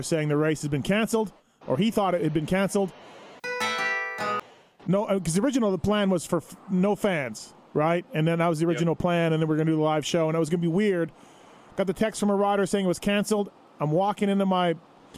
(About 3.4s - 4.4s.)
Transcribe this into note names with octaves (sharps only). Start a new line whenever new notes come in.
B4
A4 E5 F#5 G5
G4
B2 G#3